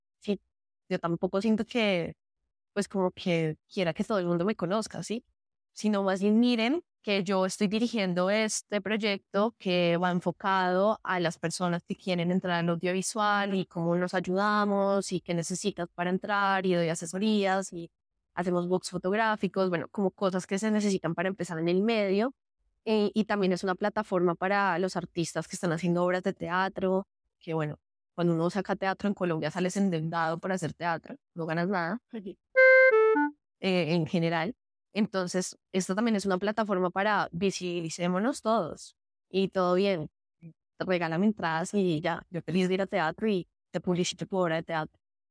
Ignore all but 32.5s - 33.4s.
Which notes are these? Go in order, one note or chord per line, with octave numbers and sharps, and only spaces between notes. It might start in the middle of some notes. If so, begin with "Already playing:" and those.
C5
A4
D4